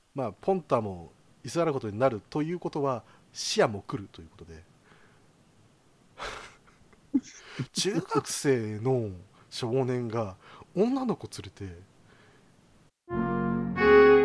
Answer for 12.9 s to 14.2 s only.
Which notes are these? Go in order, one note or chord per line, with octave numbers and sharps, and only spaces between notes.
F#1 A#3 F4
D2 C4 F#4 G#4